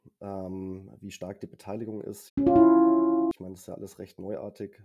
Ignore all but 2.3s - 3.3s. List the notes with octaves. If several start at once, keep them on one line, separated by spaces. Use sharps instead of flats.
C#4
F4
E4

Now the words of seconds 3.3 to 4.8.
Ich meine, das ist ja alles recht neuartig.